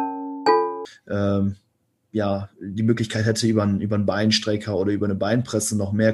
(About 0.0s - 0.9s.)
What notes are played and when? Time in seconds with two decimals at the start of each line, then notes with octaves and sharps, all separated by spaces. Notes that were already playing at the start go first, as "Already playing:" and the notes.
Already playing: C#4 A#4 C#5 A5
0.46 F4 A4 C#5 G#5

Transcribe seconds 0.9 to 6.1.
ähm, ja, die Möglichkeit hätte, über, einen, über einen Beinstrecker oder über eine Beinpresse noch mehr